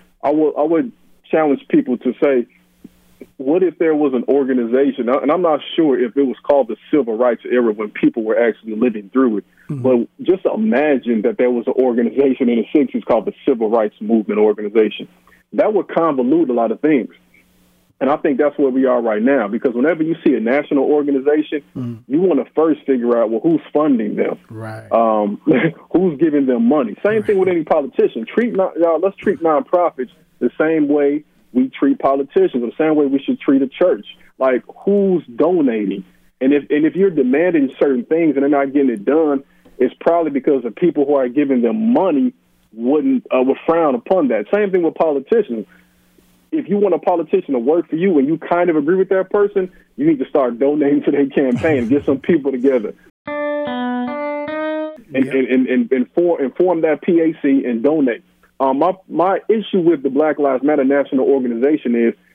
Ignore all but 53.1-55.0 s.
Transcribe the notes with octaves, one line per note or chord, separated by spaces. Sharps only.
D4
B3
D4
D#4